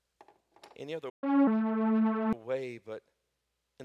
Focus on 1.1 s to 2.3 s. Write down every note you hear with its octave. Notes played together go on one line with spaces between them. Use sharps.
C#4
A3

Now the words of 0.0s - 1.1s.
any other